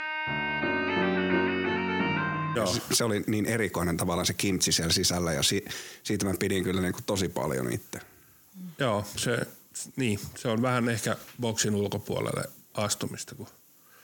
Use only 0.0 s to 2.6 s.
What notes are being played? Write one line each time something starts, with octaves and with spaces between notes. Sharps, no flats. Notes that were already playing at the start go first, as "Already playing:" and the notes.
Already playing: D#4
D2 D3 A3
F#2 F#3 A#3 D4 D#4
A4
F#2 F#3 A#3 D4
G4
F#4
F#2 F#3 A#3 D#4
F#4
F#2 F#3 A#3 A4
A#4
A4
A1 G2 D#3 A#4
C5
D#3